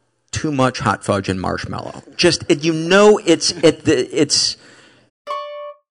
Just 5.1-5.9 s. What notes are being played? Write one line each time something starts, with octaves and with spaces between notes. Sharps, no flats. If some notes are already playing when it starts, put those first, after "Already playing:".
D5 C#6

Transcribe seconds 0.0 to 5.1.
too much hot fudge and marshmallow. Just, you know, it's at the, it's